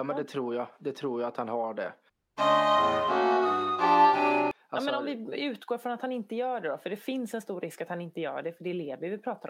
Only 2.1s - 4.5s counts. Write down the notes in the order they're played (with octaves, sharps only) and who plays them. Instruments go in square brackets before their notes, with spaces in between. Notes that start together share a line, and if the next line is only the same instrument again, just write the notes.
[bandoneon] D3 A3 C#4 [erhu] D#5 [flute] C6
[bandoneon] E2 A2
[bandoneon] A3 A#3 C#4 [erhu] F#4
[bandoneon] G2 [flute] D#6
[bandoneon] F3 D4 F4 [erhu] G4 [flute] A5
[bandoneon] C3 F#3 D4 [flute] G#5